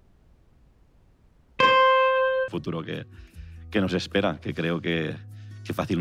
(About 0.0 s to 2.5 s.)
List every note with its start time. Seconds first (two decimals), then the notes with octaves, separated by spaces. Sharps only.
1.60 C5